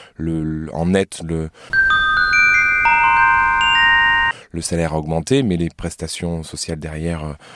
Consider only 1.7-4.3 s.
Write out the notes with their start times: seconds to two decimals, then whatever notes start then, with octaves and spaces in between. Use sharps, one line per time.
1.73 G6
1.90 D#6
2.17 F#6
2.33 D7
2.54 C7
2.85 A#5
3.04 C6
3.17 G6
3.61 F7
3.75 A#6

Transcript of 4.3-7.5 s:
le salaire a augmenté, mais les prestations sociales derrière